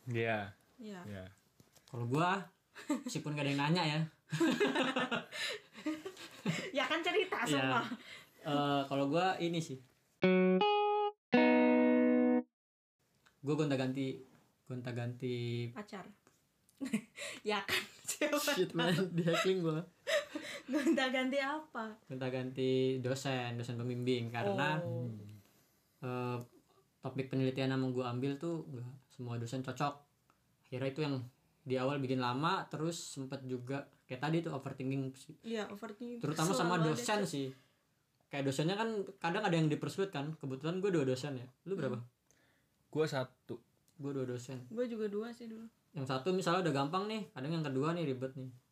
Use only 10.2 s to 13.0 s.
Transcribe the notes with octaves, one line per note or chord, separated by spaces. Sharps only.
F#3
G#4
B3 D#4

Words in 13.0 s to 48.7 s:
Gua gonta-ganti gonta-ganti pacar ya kan siapa shit man di hacking gua. gonta ganti apa Gonta-ganti dosen, dosen pembimbing karena Oh. eh, topik penelitian yang mau gue ambil tuh nggak semua dosen cocok akhirnya itu yang di awal bikin lama terus sempet juga kayak tadi tuh overthinking sih. Iya overthinking terutama sama Selalu ada dosen sih. Kayak dosennya kan kadang ada yang dipersulit kan. Kebetulan gue dua dosen ya. Lu berapa? Gua satu. gue dua dosen. Gue juga dua sih dulu. Yang satu misalnya udah gampang nih kadang yang kedua nih ribet nih.